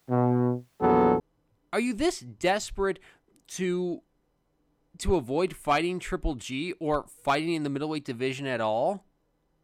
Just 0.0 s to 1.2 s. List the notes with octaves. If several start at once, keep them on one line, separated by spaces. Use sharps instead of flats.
B2
A#1 E2 F#3 B3 A4